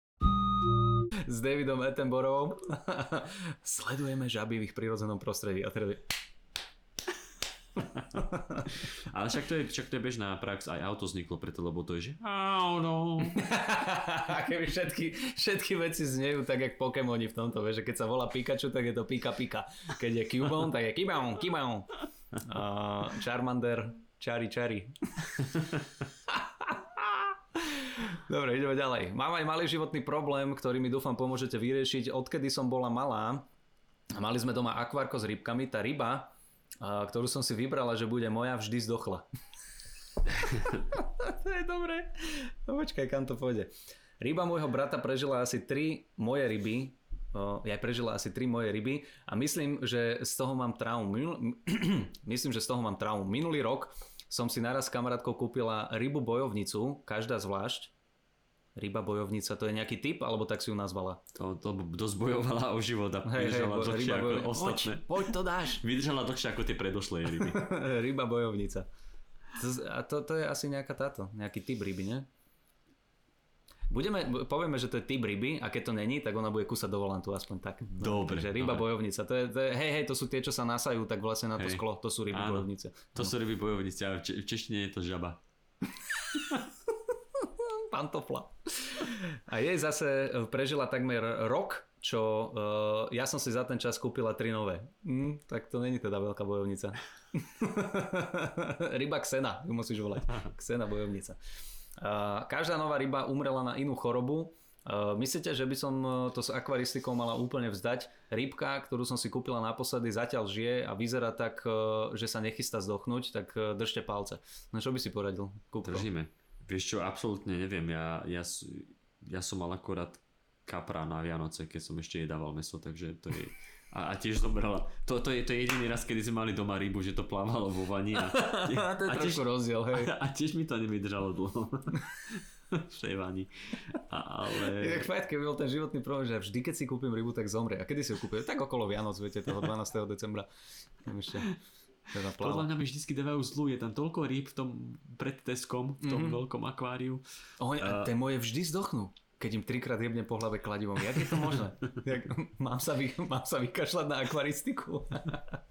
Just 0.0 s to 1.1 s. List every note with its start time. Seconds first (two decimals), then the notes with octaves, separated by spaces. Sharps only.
0.21 A#1 G3 D#6
0.64 A#2